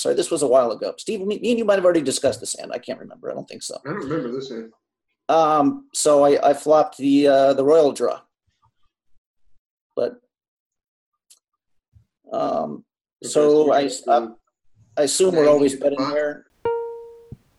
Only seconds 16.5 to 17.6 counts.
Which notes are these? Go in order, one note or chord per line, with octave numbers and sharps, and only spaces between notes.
A#4